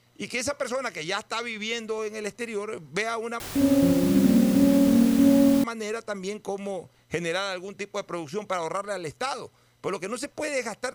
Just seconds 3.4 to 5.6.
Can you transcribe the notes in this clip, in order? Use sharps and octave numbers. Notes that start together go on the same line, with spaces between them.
C#4
C4
F3
G3
C4
A#3
C#4
A#3
C#4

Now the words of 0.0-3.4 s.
y que esa persona que ya está viviendo en el exterior vea una